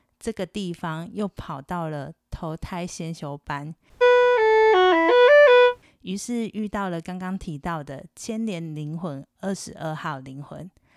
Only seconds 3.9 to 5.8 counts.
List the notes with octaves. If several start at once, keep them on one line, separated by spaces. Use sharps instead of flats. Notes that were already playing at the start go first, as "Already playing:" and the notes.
B4
A4
F#4
E4
B4
D5
B4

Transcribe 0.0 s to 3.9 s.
这个地方又跑到了投胎先修班，